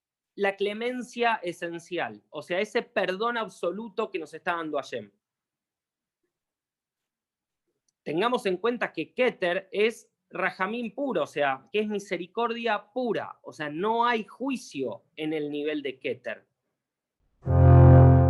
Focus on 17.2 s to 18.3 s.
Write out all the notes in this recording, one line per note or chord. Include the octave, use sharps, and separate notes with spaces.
F2 C3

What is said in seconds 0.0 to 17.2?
la clemencia esencial, o sea, ese perdón absoluto que nos está dando Hashem. Tengamos en cuenta que Keter es Rajamín puro, o sea, que es misericordia pura, o sea, no hay juicio en el nivel de Keter.